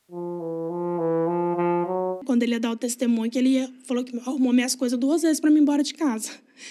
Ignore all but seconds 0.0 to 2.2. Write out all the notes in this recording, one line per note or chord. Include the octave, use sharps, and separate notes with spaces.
F3
E3
F3
E3
F3
F3
F#3